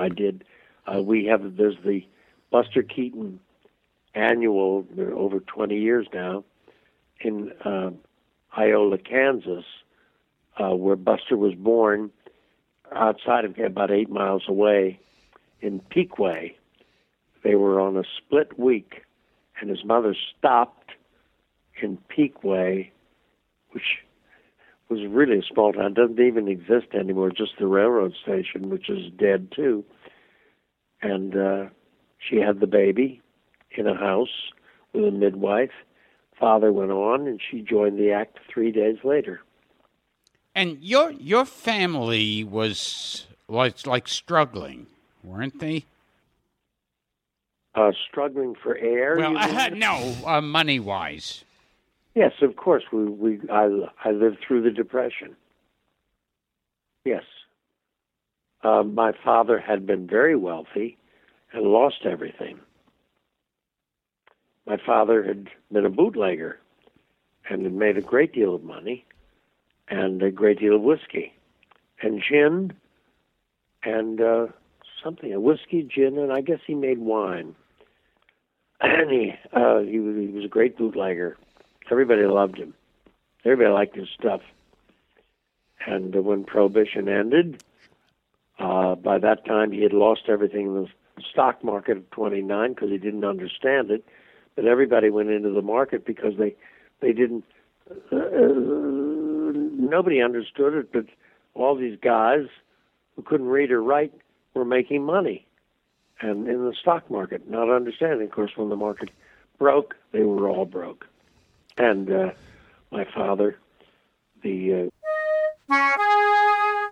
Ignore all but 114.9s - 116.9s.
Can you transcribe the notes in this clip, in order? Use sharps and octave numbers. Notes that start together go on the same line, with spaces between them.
D#5
C#4
G#4